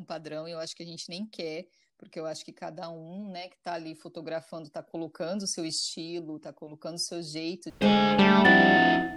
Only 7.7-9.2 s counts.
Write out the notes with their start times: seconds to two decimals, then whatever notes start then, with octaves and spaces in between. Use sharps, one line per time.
7.82 D3 G#3 G#4 C5 G#5
8.19 G3 A3 A5
8.45 F3 C4 D4 E4 F#5 A6